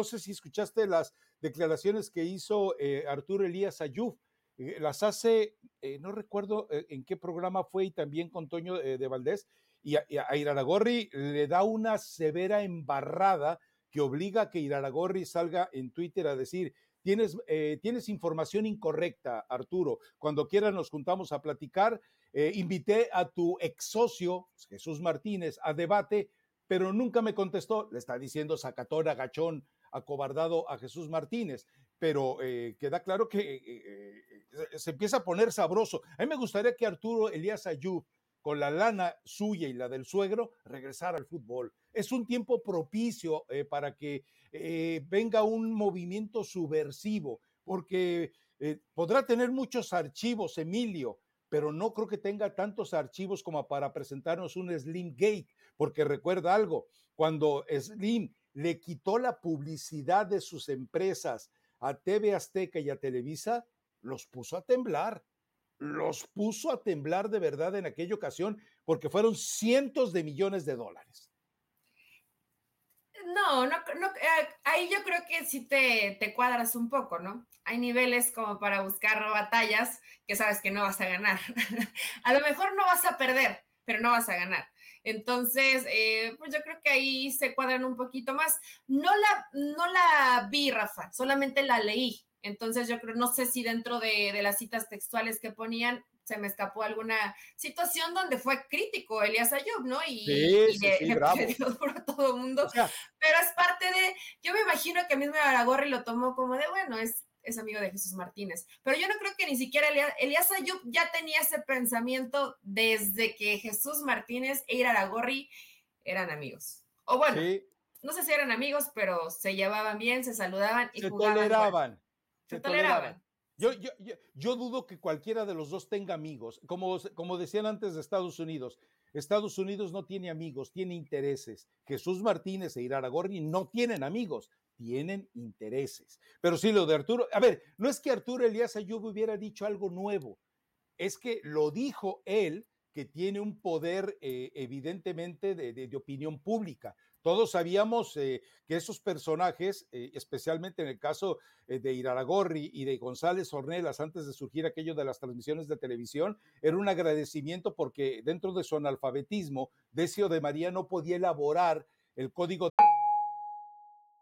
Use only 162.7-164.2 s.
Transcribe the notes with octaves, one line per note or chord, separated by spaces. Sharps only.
G#5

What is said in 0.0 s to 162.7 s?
sé si escuchaste las declaraciones que hizo eh, Arturo Elías Ayuf, eh, las hace, no recuerdo en qué programa fue y también con Toño de Valdés, y a, a Iraragorri le da una severa embarrada que obliga a que Iraragorri salga en Twitter a decir, tienes, eh, tienes información incorrecta, Arturo. Cuando quieras nos juntamos a platicar. Eh, invité a tu ex socio, Jesús Martínez, a debate, pero nunca me contestó. Le está diciendo sacatón, agachón, acobardado a Jesús Martínez, pero eh, queda claro que se empieza a poner sabroso. A mí me gustaría que Arturo Elías Ayub, con la lana suya y la del suegro, regresara al fútbol. Es un tiempo propicio eh, para que eh, venga un movimiento subversivo, porque eh, podrá tener muchos archivos, Emilio, pero no creo que tenga tantos archivos como para presentarnos un Slim Gate, porque recuerda algo, cuando Slim le quitó la publicidad de sus empresas a TV Azteca y a Televisa, los puso a temblar los puso a temblar de verdad en aquella ocasión porque fueron cientos de millones de dólares. No, no, no, eh, ahí yo creo que sí te, te, cuadras un poco, ¿no? Hay niveles como para buscar batallas que sabes que no vas a ganar. a lo mejor no vas a perder, pero no vas a ganar. Entonces, eh, pues yo creo que ahí se cuadran un poquito más. No la, no la vi, Rafa, solamente la leí. Entonces yo creo, no sé si dentro de, de las citas textuales que ponían se me escapó alguna situación donde fue crítico Elías Ayub, ¿no? Y, sí, y por todo el mundo. pero es parte de, yo me imagino que mismo Aragorri lo tomó como de, bueno, es, es amigo de Jesús Martínez. Pero yo no creo que ni siquiera Elías, Ayub ya tenía ese pensamiento desde que Jesús Martínez e Aragorri eran amigos. O bueno, no sé si eran amigos, pero se llevaban bien, se saludaban y se jugaban. Toleraban, se, toleraban. Yo, yo, yo, dudo que cualquiera de los dos tenga amigos. Como, como decían antes de Estados Unidos, Estados Unidos no tiene amigos, tiene intereses. Jesús Martínez e Iraragorri no tienen amigos, tienen intereses. Pero sí, lo de Arturo, a ver, no es que Arturo Elías Ayub hubiera dicho algo nuevo, es que lo dijo él que tiene un poder eh, evidentemente de, opinión pública. Todos sabíamos eh, que esos personajes, eh, especialmente en el caso de Iraragorri y de González Ornelas, antes de surgir aquello de las transmisiones de televisión, era un agradecimiento porque dentro de su analfabetismo, Decio de María no podía elaborar el código